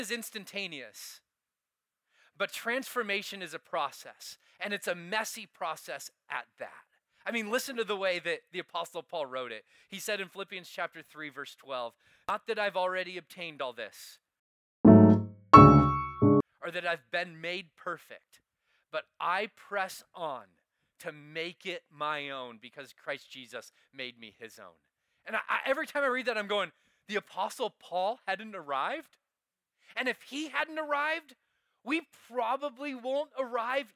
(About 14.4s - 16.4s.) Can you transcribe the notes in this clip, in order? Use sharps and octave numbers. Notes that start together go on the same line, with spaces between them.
G#2 F#3 A3
D2 C#3 G#3 D4 C#6 E6
C#3 G#3 D4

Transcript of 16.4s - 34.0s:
or that I've been made perfect, but I press on to make it my own because Christ Jesus made me his own. And I, I, every time I read that, I'm going, the Apostle Paul hadn't arrived? And if he hadn't arrived, we probably won't arrive